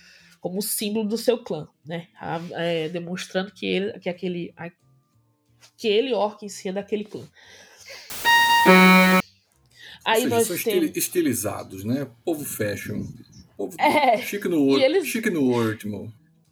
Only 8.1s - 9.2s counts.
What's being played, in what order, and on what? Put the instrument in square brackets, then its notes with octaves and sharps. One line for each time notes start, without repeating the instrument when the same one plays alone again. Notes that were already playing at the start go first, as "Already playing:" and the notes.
[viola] A#5
F#3